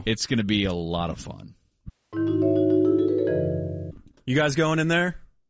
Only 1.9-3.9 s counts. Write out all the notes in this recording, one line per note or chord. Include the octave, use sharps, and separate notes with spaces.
G#2 D#3 E4
D#4 F#4
C#5 E5
D#4 F#4
D#4 F#4
E4 G#4
F#4 A4
G#4 B4
A4 C#5
F#2 C#3 E3 B4 D#5